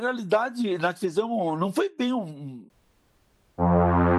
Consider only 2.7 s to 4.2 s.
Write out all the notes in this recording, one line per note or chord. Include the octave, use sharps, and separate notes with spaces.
F2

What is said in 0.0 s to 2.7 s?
realidade, nós fizemos, não foi bem um,